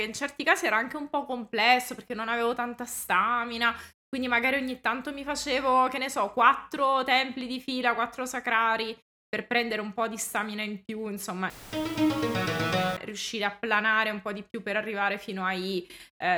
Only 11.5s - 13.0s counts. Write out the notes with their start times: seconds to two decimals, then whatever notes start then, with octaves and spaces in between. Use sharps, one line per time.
11.73 D#4
11.85 E4
11.97 D#4
12.10 C#4
12.22 A#3
12.35 F#3
12.47 E3
12.59 E3
12.72 F#3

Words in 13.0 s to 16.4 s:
riuscire a planare un po' di più per arrivare fino ai, eh,